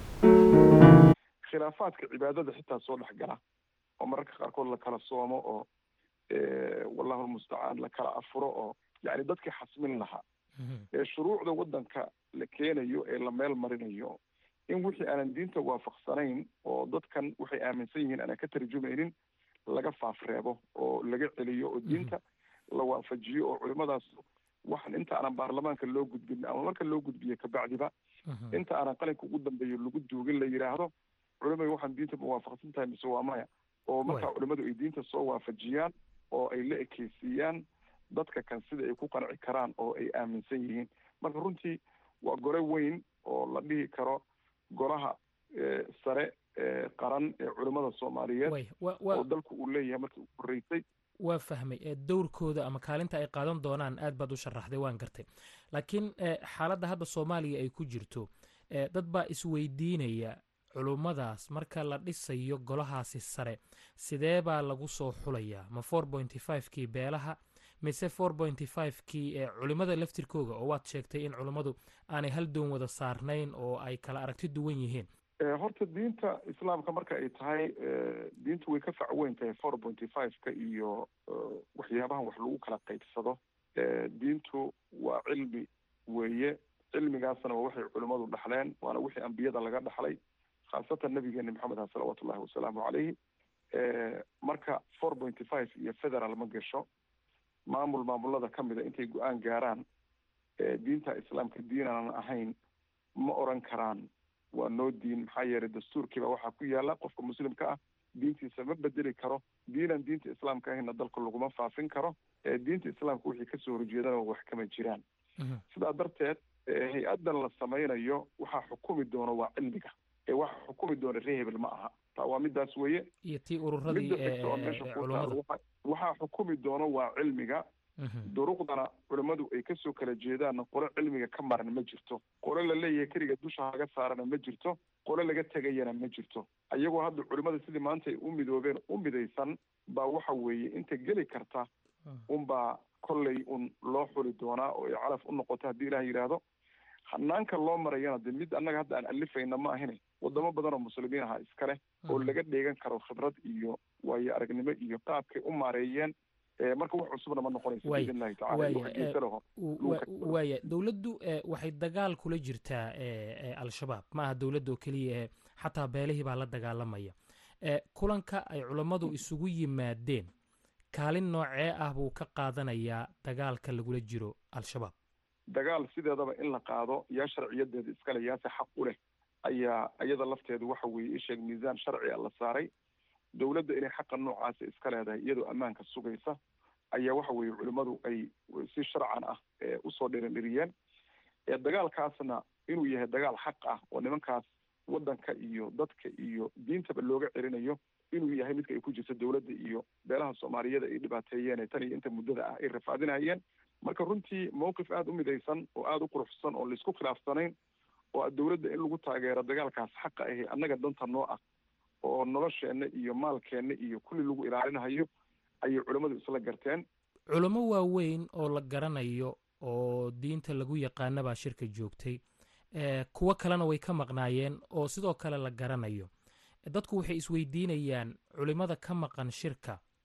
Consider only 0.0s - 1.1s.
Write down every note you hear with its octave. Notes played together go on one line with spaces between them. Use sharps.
F#3 A3
D#3 F#3
D#3
C#3 E3